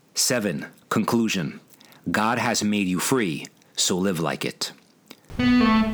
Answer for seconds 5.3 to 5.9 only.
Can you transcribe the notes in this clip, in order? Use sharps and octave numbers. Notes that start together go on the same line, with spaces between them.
B3
A3